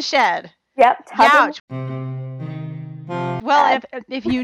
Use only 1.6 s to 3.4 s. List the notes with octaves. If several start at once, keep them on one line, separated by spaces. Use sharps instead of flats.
C3
D#3
C3 F3